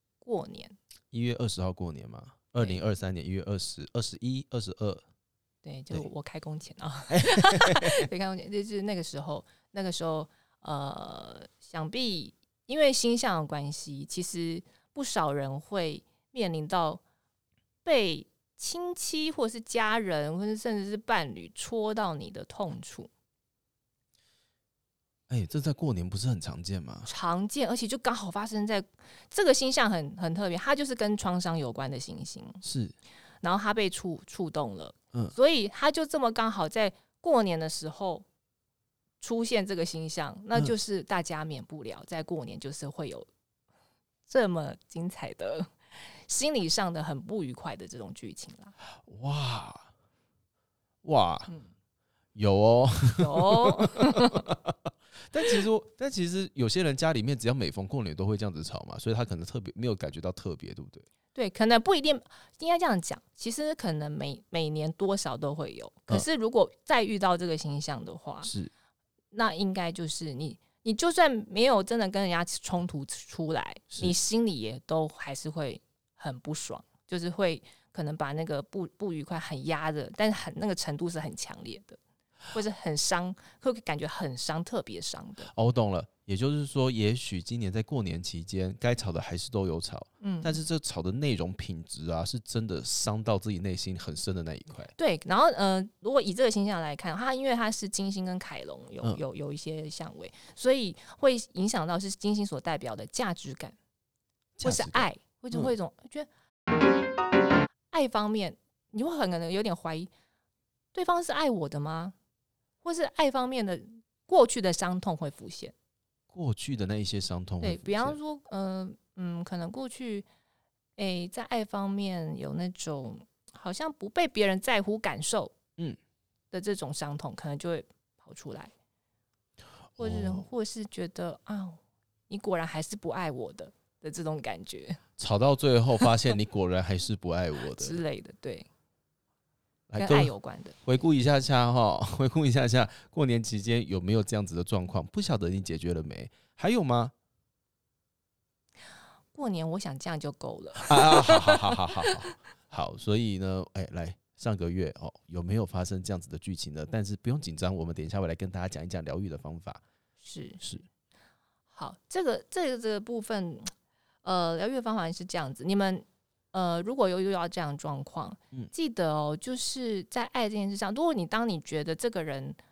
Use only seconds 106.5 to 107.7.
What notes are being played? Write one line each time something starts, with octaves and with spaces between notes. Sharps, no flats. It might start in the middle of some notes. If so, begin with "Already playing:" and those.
E2 D#3
F#3 G3 C4 C#4
C5
F#4 A#5 D#6
C#3 F#3 G3 C4 D4
C#2 D3 F3 A3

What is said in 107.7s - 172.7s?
爱方面，你会很可能有点怀疑对方是爱我的吗？或是爱方面的过去的伤痛会浮现。过去的那一些伤痛会对比方说，呃嗯，可能过去诶、在爱方面有那种好像不被别人在乎感受，嗯。的这种伤痛，可能就会跑出来，或是、哦。或是觉得啊，你果然还是不爱我的的这种感觉。吵到最后，发现你果然还是不爱我的。之类的，对，来，跟爱有关的。回顾一下下哈， 回顾一下下，过年期间有没有这样子的状况？不晓得你解决了没？还有吗？过年我想这样就够了。啊，好好好好好好好，所以呢，哎，来上个月哦，有没有发生这样子的剧情呢？但是不用紧张，我们等一下会来跟大家讲一讲疗愈的方法。是是，好，这个这个这个部分，呃，疗愈的方法是这样子，你们呃，如果有遇到这样的状况，嗯记得哦，就是在爱这件事上，如果你当你觉得这个人